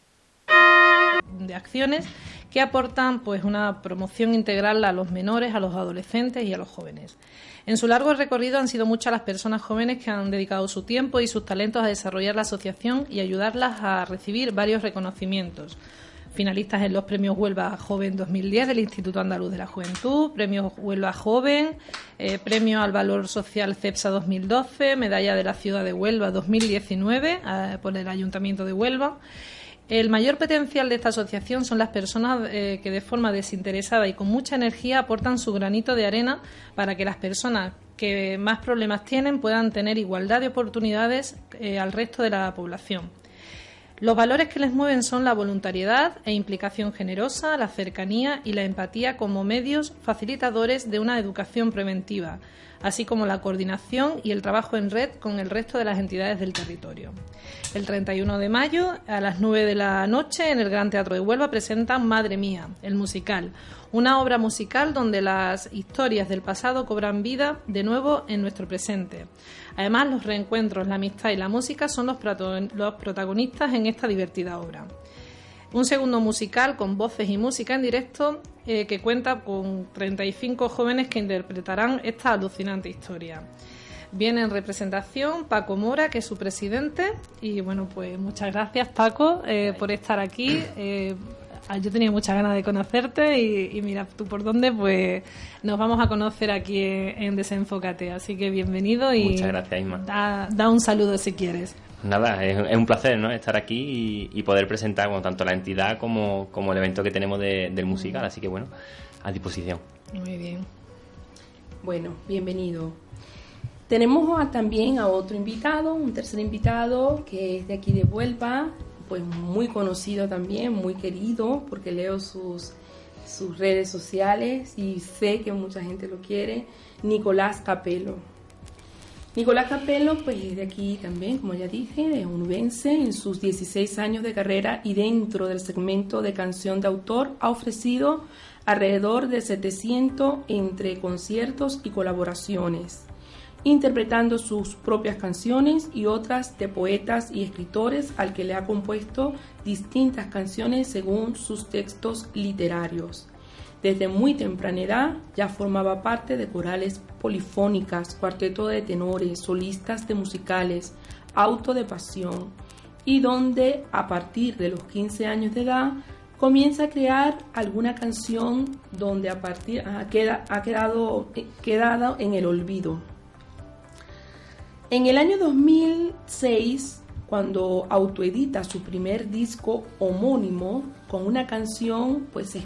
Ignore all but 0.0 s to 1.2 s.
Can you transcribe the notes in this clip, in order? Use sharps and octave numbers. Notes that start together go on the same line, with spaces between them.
F4 D#5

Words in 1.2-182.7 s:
de acciones que aportan pues una promoción integral a los menores, a los adolescentes y a los jóvenes. En su largo recorrido han sido muchas las personas jóvenes que han dedicado su tiempo y sus talentos a desarrollar la asociación y ayudarlas a recibir varios reconocimientos finalistas en los premios Huelva Joven 2010 del Instituto Andaluz de la Juventud, premios Huelva Joven, eh, premio al Valor Social CEPSA 2012, medalla de la Ciudad de Huelva 2019 eh, por el Ayuntamiento de Huelva. El mayor potencial de esta asociación son las personas eh, que de forma desinteresada y con mucha energía aportan su granito de arena para que las personas que más problemas tienen puedan tener igualdad de oportunidades al resto de la población. Los valores que les mueven son la voluntariedad e implicación generosa, la cercanía y la empatía como medios facilitadores de una educación preventiva, así como la coordinación y el trabajo en red con el resto de las entidades del territorio. El 31 de mayo, a las 9 de la noche, en el Gran Teatro de Huelva presentan Madre Mía, el musical, una obra musical donde las historias del pasado cobran vida de nuevo en nuestro presente. Además, los reencuentros, la amistad y la música son los, protagonistas en esta divertida obra. Un segundo musical con voces y música en directo eh, que cuenta con 35 jóvenes que interpretarán esta alucinante historia. Viene en representación Paco Mora, que es su presidente. Y bueno, pues muchas gracias Paco eh, por estar aquí. Eh, yo tenía muchas ganas de conocerte y, mira tú por dónde, pues nos vamos a conocer aquí en, Desenfócate. Así que bienvenido y Muchas gracias, Isma. Da, un saludo si quieres. Nada, es, un placer ¿no? estar aquí y, poder presentar tanto la entidad como, como el evento que tenemos del musical. Así que bueno, a disposición. Muy bien. Bueno, bienvenido. Tenemos también a otro invitado, un tercer invitado que es de aquí de Huelva, pues muy conocido también, muy querido, porque leo sus, sus redes sociales y sé que mucha gente lo quiere, Nicolás Capelo. Nicolás Capelo, pues es de aquí también, como ya dije, es unubense en sus 16 años de carrera y dentro del segmento de canción de autor ha ofrecido alrededor de 700 entre conciertos y colaboraciones interpretando sus propias canciones y otras de poetas y escritores al que le ha compuesto distintas canciones según sus textos literarios. Desde muy temprana edad ya formaba parte de corales polifónicas, cuarteto de tenores, solistas de musicales, auto de pasión, y donde a partir de los 15 años de edad comienza a crear alguna canción donde a partir ha, ha quedado, quedado en el olvido en el año 2006, cuando autoedita su primer disco homónimo con una canción, pues se